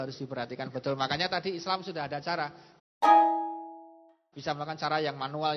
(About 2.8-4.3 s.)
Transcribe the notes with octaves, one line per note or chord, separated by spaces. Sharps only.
E4 D#5 G#5 A#5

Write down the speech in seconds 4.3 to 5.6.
bisa melakukan cara yang manual